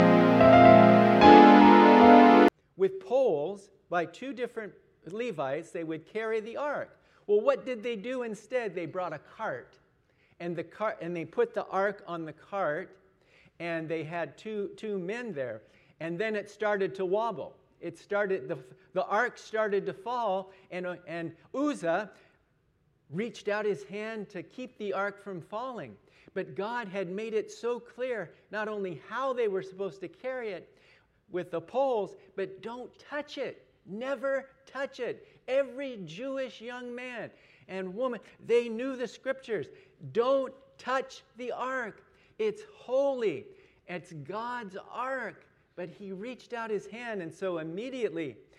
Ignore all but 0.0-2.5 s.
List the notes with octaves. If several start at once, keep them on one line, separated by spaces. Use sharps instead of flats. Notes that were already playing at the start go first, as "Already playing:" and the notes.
Already playing: A#2 F3 G#3 C4 D#5
E5
F5
E5
G#3 B3 D4 F4 A4 G#5
A#5
F5